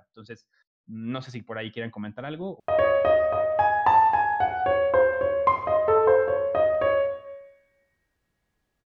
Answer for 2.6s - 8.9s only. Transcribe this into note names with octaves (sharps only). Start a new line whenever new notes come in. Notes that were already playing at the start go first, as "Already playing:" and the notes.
D#5
C#5
D#5
D#5
G#5
A5
G#5
F#5
C#5
C5
C#5
C6
D#5
A4
C5
C#5
D#5
C#5